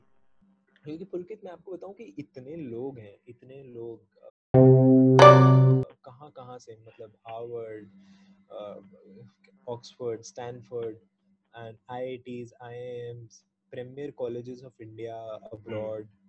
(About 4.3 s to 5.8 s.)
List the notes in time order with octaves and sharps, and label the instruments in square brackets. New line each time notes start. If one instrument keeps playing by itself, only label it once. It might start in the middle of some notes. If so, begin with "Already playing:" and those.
[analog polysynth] C3
[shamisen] F#3 D5